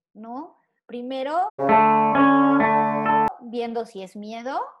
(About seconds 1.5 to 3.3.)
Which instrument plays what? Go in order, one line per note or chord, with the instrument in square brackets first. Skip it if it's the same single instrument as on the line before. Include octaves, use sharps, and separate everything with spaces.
[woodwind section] C#3
[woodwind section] D3 [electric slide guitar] A3
[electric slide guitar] C#4
A3
A4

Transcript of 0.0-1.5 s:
¿no? Primero